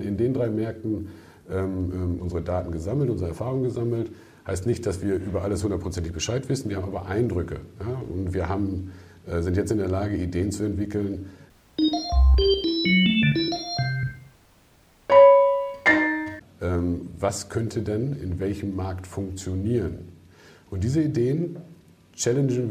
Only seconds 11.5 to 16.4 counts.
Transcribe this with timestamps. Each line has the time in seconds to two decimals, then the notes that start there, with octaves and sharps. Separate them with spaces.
11.79 D#4
11.93 F5
12.12 C2
12.38 G4
12.64 E4
12.86 F#3
13.06 A3
13.23 D3
13.36 E4
13.52 F5
13.79 C3
15.10 C#5 B5
15.86 D#4 A6 A#6 C7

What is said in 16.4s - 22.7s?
ähm, was könnte denn in welchem Markt funktionieren. Und diese Ideen challengen